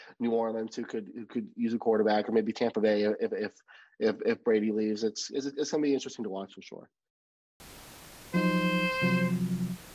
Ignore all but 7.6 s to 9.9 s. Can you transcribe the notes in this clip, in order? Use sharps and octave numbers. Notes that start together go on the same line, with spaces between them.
F3 F#3 D#4 C5
C3 F3 F#3